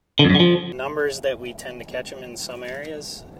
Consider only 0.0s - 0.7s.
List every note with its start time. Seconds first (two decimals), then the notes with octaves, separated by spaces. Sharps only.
0.19 D3
0.24 F2
0.30 F#2
0.35 D3
0.40 F3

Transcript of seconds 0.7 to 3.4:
numbers that we tend to catch them in some areas